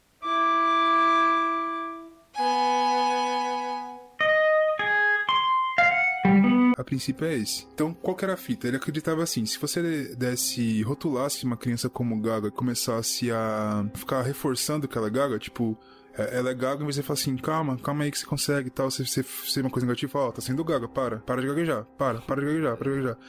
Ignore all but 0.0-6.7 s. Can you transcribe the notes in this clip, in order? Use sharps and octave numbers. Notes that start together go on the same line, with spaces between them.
E4 D6
B3 G#5
D#5
G#4
C6
F5
F#5
G3
B3